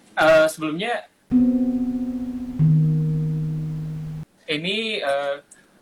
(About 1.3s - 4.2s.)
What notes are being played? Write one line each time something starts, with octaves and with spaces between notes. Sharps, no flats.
B3 C4
D#3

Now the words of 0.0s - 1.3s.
uh, sebelumnya